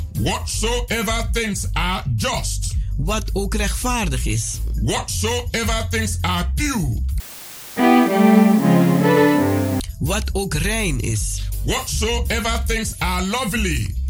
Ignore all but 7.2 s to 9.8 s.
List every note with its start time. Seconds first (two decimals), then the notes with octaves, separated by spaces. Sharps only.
7.77 B3 E4 G4
8.10 G3 A3 G4
8.60 C#3 F3 G#3 C4 F4
9.01 D4 A4 B4
9.34 G2 C3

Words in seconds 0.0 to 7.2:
Whatsoever things are just. Wat ook rechtvaardig is. Whatsoever things are pure.